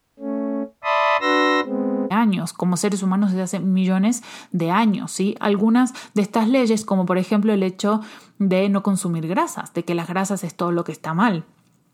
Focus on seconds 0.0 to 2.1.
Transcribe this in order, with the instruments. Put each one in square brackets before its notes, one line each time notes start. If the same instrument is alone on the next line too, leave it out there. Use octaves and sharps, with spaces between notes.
[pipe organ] A3 C#4
D5 E5 A5 B5 C6 D#6
D4 F#4 B4 C6 E6 A#6
G#3 B3 C4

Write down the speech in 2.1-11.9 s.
años, como seres humanos desde hace millones de años, ¿sí? Algunas de estas leyes, como por ejemplo el hecho de no consumir grasas, de que las grasas es todo lo que está mal.